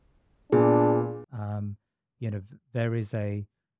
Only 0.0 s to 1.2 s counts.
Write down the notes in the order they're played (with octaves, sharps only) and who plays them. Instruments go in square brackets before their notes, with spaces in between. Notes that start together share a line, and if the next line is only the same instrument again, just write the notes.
[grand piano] A#2 B3 [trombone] D4 [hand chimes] G#4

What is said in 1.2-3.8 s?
um, you know, there is a,